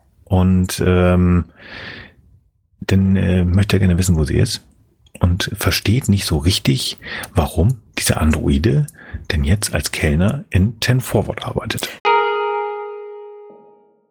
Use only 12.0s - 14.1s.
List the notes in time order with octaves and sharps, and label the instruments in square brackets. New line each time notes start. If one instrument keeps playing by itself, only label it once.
[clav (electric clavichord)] G#4 A#4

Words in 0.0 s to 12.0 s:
und ähm, dann äh, möchte er gerne wissen, wo sie ist und versteht nicht so richtig, warum dieser Androide denn jetzt als Kellner in Ten Forward arbeitet.